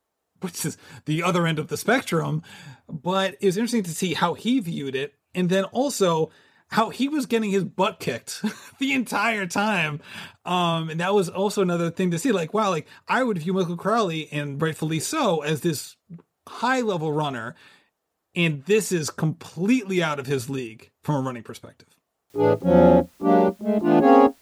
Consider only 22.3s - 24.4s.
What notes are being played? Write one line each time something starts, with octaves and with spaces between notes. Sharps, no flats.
A2 E3 D4 G#4
E2 F3 F#3 C#4
F#3 G#3 A#3 D4 G4
G#3 A3
E3 A3 B3 D4 F4
A#3 C4 C#4 G#4 C#5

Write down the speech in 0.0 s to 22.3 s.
which is the other end of the spectrum. But it was interesting to see how he viewed it, and then also how he was getting his butt kicked the entire time. Um, and that was also another thing to see. Like, wow, like I would view Michael Crawley, and rightfully so, as this high level runner, and this is completely out of his league from a running perspective.